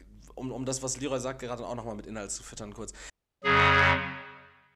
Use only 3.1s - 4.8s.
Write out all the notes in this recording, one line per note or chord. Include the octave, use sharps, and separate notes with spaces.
F2 C#3 F#3 G#4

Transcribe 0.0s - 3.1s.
um, um das, was Leroy sagt, gerade auch nochmal mit Inhalt zu füttern kurz.